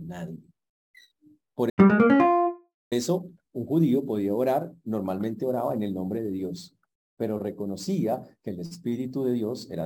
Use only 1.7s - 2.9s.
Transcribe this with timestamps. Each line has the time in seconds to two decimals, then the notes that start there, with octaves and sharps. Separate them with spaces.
1.80 G3
1.90 G#3
2.00 A#3
2.10 C#4
2.20 F4